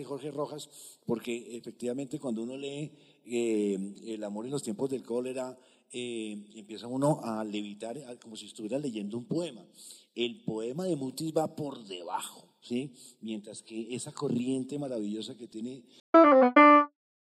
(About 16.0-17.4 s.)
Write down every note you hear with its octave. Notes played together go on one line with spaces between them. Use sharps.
E4
D4
C4
B3
D4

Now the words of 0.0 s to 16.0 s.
y Jorge Rojas, porque efectivamente cuando uno lee eh, El amor en los tiempos del cólera, eh, empieza uno a levitar como si estuviera leyendo un poema. El poema de Mutis va por debajo, ¿sí? Mientras que esa corriente maravillosa que tiene,